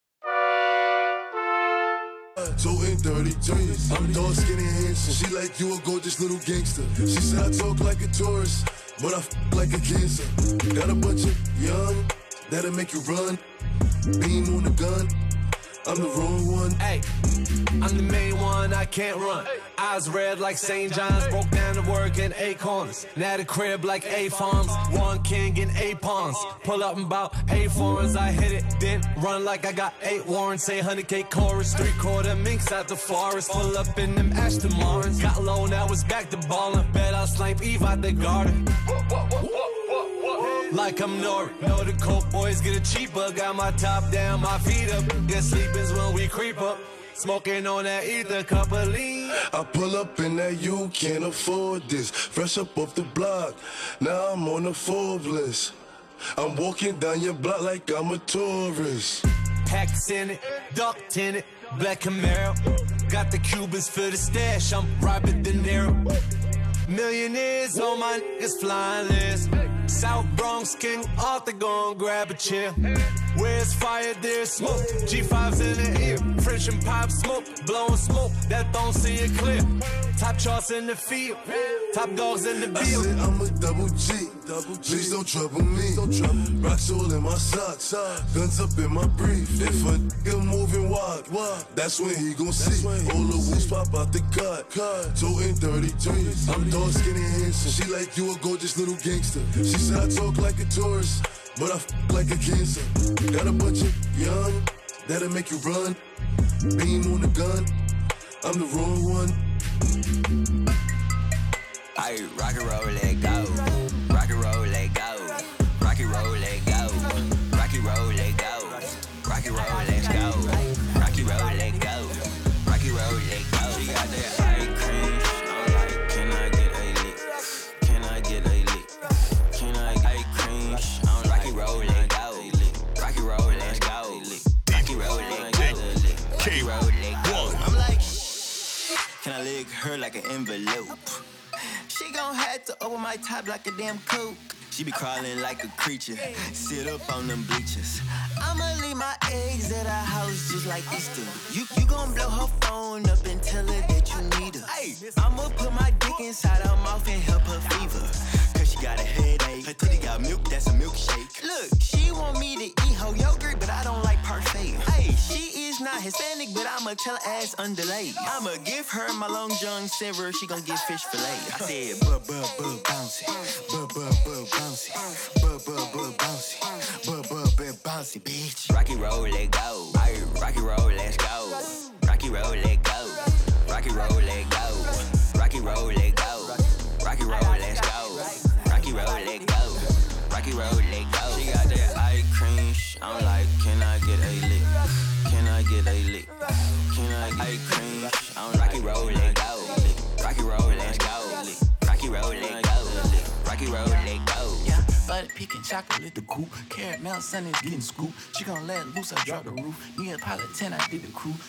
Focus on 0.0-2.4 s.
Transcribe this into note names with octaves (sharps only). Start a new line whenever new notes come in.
F#4 B4 D5 F5
F4 A4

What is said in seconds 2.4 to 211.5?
Toting 33. I'm dark skinny handsome. She like you a gorgeous little gangster. She said I talk like a tourist, but I f like a cancer. Got a bunch of young that'll make you run. Beam on the gun. I'm the wrong one. Hey, I'm the main one, I can't run. Eyes red like St. John's, broke down to work in eight corners. Now the crib like eight farms, one king and eight pawns. Pull up in bout eight foreigns, I hit it, then run like I got eight warrants. Say 100k chorus, three quarter minks out the forest. Pull up in them Aston Martins. Got low, now it's back to ballin'. Bet I'll snipe Eve out the garden. Like I'm Nori. Know the coke boys get a cheaper. Got my top down, my feet up. Get sleepins when we creep up. Smoking on that ether, cup of lean. I pull up in that you can't afford this. Fresh up off the block, now I'm on the Forbes list. I'm walking down your block like I'm a tourist. Packs in it, ducked in it, black Camaro. Got the Cubans for the stash, I'm Robert De Niro. Millionaires on my niggas flying list. South Bronx King Arthur gon' grab a chair. Where's fire, there's smoke. G5's in the ear. French and pop smoke, blowing smoke that don't see it clear. Top charts in the field, top dogs in the I field. said I'm a double G. Please don't trouble me. Rocks all in my socks. Guns up in my brief. If a nigga moving walk, that's when he gon' see. All the wounds pop out the cut. Toting 33. I'm dark skinny handsome. She like you a gorgeous little gangster. She said I talk like a tourist, but I f like a cancer. Got a bunch of young that'll make you run. Beam on the gun. I'm the wrong one. I rock and roll, let go. Rock and roll, let go. Rock and roll, let go. Rock and roll, let go. Lick her like an envelope? She gon' have to open my top like a damn coke. She be crawling like a creature, sit up on them bleachers. I'ma leave my eggs at her house just like Easter. You you gon' blow her phone up and tell her that you need her. I'ma put my dick inside her mouth and help her fever. She got a headache. Her titty got milk, that's a milkshake. Look, she want me to eat her yogurt, but I don't like parfait. Hey, she is not Hispanic, but I'ma tell her ass underlay. I'ma give her my long john silver, she gon' get fish fillet. I said, buh, buh, buh, bouncy. Buh, buh, buh, bouncy. Buh, buh, buh, bouncy. Buh, buh, buh, bouncy, bitch. Rocky roll, let go. Rocky roll, let's go. Rocky roll, let go. Rocky roll, let go. Rocky roll, let go. Rocky roll, let's go. Rocky roll, let go. Rocky roll, let go. She got that eye cream. I'm like, can I get a lick? Can I get a lick? Can I get eye cream? I'm Rocky roll, let go. Rocky roll, let's go. Rocky road, let go. Rocky road, let go. Yeah, butter pecan chocolate the cool. Caramel sun is getting scoop. She gon' let loose, I drop the roof. Neapolitan, I did the crew.